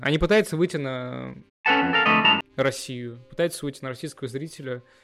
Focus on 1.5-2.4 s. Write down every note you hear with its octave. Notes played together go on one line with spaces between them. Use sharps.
C#4 A4 B4 F#5 A5
F2
A4 A#4 F5
F2 D3 A3 A4 B4 D#5
F#2 G#3 B3 E4 A5 A#5